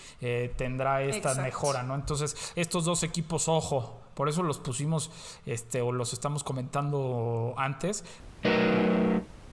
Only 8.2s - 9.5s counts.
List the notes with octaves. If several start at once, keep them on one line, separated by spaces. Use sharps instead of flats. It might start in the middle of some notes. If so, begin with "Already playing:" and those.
F#3 A3 D#4 A#4 B4 D#5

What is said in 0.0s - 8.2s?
eh, tendrá esta Exacto. mejora, ¿no? Entonces, estos dos equipos, ojo, por eso los pusimos, este, o los estamos comentando antes,